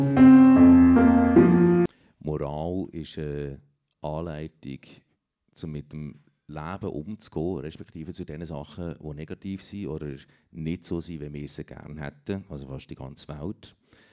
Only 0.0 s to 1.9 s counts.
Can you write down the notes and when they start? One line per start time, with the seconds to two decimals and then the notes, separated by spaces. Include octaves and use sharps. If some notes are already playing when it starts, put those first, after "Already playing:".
Already playing: C#3
0.17 C4
0.56 F2
0.96 A#3
1.36 F3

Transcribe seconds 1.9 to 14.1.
Moral ist eine Anleitung, um mit dem Leben umzugehen, respektive zu den Sachen, die negativ sind oder nicht so sind, wie wir sie gerne hätten, also fast die ganze Welt.